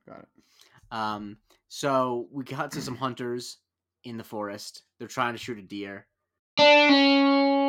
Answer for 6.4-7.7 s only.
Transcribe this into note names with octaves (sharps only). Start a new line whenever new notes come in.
D4
C#4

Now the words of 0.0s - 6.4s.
Got it. Um, so we cut to some hunters in the forest. They're trying to shoot a deer.